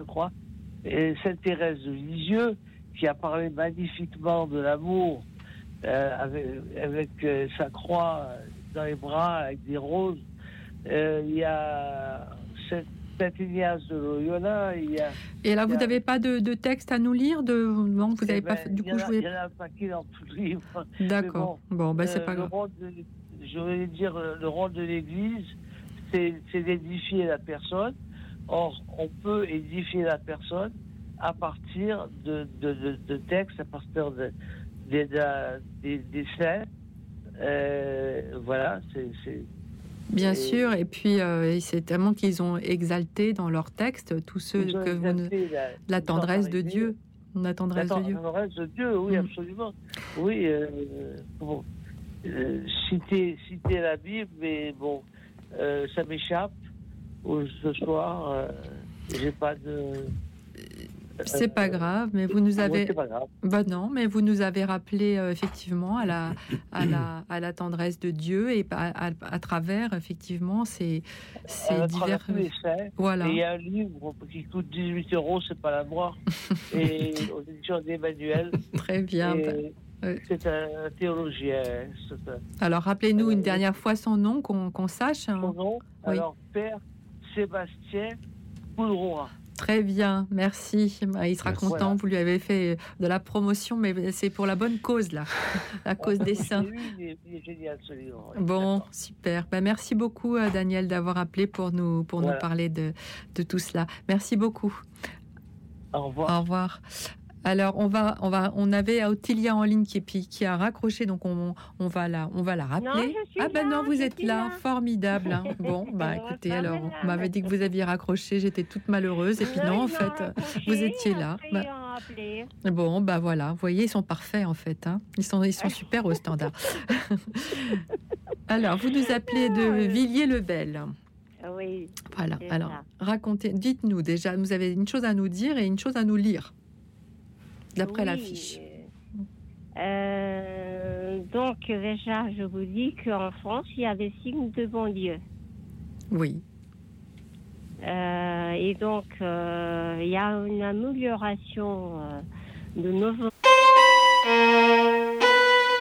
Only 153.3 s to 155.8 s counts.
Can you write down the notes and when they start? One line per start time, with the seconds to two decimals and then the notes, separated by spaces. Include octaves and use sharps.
153.44 C5
153.76 B5
154.26 A#3
155.20 B4